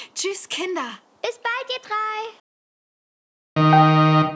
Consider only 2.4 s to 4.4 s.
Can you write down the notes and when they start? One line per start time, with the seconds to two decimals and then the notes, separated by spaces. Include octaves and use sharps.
3.56 D#3
3.73 G5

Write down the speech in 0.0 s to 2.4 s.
Tschüss, Kinder. Bis bald, ihr drei.